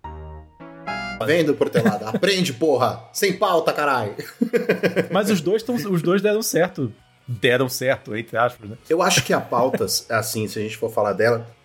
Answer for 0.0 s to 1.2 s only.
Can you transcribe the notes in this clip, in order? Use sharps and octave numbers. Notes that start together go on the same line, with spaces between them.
D#2 A#5
E3 C#4
B1 G3 E5 F5 G#5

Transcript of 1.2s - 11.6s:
Tá vendo, Portelada? Aprende, porra! Sem pauta, caralho! Mas os dois, tão, os dois deram certo. Deram certo, entre aspas, né? Eu acho que a pauta, assim, se a gente for falar dela,